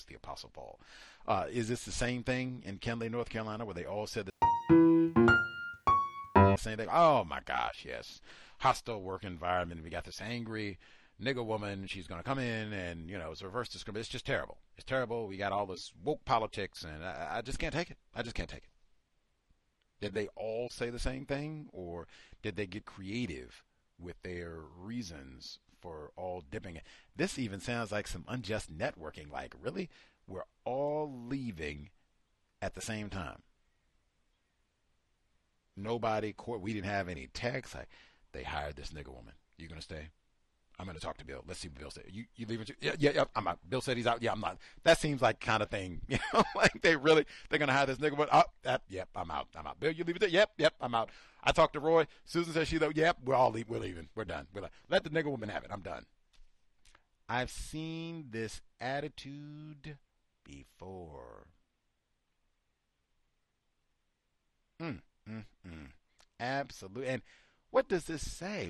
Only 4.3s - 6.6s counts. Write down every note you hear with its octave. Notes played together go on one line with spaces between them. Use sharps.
A#5
E3
A#2
F6
C#6
G2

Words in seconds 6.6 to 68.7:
same thing? Oh my gosh, yes, hostile work environment. We got this angry nigger woman. She's going to come in and, you know, it's reverse discrimination. It's just terrible. It's terrible. We got all this woke politics and I, I, just can't take it. I just can't take it. Did they all say the same thing, or did they get creative with their reasons for all dipping? This even sounds like some unjust networking. Like, really? We're all leaving at the same time. Nobody, court, we didn't have any text. Like, they hired this nigger woman. You gonna stay? I'm going to talk to Bill. Let's see what Bill said. You, you leaving too? Yeah, yeah, yeah. I'm out. Bill said he's out. Yeah, I'm not. That seems like kind of thing. You know, like they really, they're going to hire this nigga, but, oh, that, yep, I'm out. I'm out. Bill, you leaving too? Yep, yep, I'm out. I talked to Roy. Susan says she though. Yep, we're all leaving. We're leaving. We're done. We're like, let the nigger woman have it. I'm done. I've seen this attitude before. Mm, mm, mm. Absolutely. And, what does this say?